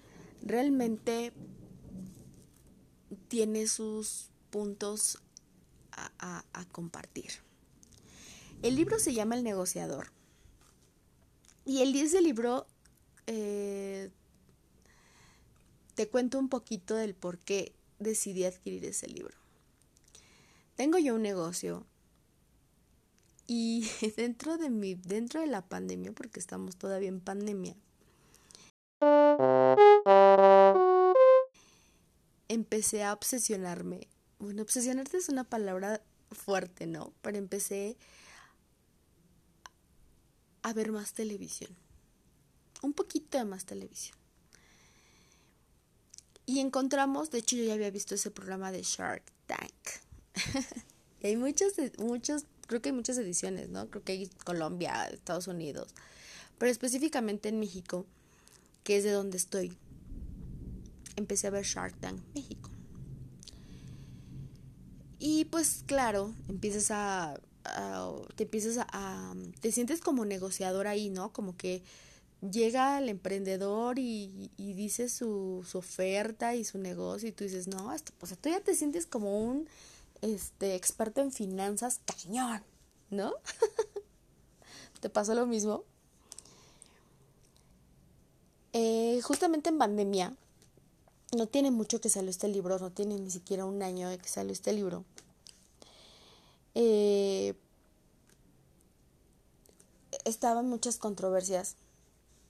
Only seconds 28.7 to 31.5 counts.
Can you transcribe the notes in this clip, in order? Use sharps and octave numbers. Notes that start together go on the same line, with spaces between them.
D4
C3
G#4
G3
G3
F#4
C5